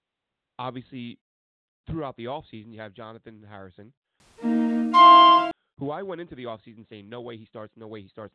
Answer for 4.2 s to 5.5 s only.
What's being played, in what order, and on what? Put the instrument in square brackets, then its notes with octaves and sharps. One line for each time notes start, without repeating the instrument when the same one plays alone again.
[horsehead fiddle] A#3 D#4
[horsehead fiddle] E4 F5 [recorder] C6